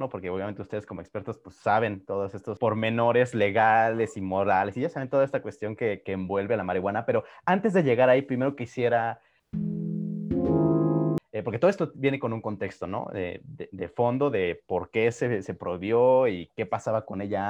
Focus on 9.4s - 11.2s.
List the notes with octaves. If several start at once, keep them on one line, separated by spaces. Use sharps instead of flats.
E3 G#3
C4 C#4 F4
D#3 E4 G#4 A#4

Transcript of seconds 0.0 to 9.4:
¿no? Porque obviamente ustedes como expertos pues saben todos estos pormenores legales y morales y ya saben toda esta cuestión que, que envuelve la marihuana, pero antes de llegar ahí, primero quisiera,